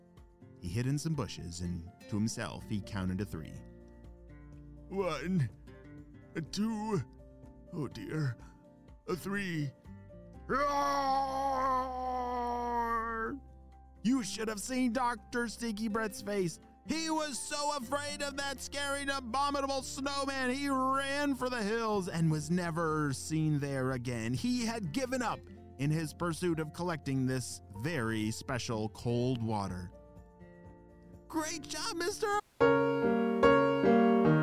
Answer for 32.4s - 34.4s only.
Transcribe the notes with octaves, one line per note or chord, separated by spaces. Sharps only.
C#3 A#4 C#5
G3 A#3
C#3 A#4 C#5
G3 A#3
D#3